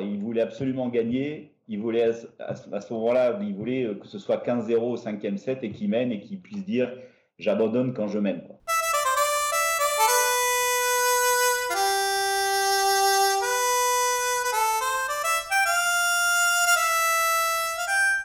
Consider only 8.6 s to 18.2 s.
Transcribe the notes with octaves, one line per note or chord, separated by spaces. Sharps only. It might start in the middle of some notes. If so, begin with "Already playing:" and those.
E5
E5
D5
C5
D5
E5
D5
A4
B4
F4
G4
B4
B4
A4
C5
D5
E5
G5
F5
F5
E5
F5
G5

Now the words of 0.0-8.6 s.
Et il voulait absolument gagner. Il voulait à, ce moment-là, il voulait euh, que ce soit 15-0 au cinquième set et qu'il mène et qu'il puisse dire j'abandonne quand je mène.